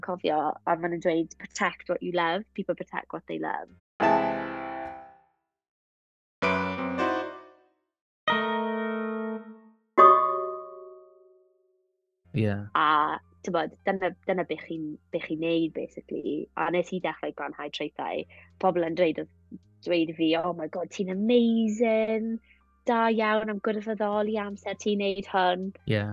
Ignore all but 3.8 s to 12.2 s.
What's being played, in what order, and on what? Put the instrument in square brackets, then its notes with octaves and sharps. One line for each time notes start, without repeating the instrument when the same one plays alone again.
[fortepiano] C2 E3 G#3 E5 A5
[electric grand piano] F#2 C#4 B4 E5 D6 D7
F#2 C4
D#4 E4 F#4 C5 D5
[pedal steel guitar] A3 A#4 D#5
[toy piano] F#4 G4 C#5 D#5 C#6 D#6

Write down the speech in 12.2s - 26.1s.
Yeah. A tybod, dyna, dyna beth chi'n be chi neud, basically. A nes i dechrau gwanhau traethau, pobl yn dweud, dweud fi, oh my god, ti'n amazing, da iawn am gwirfoddoli amser ti'n neud hwn. Yeah.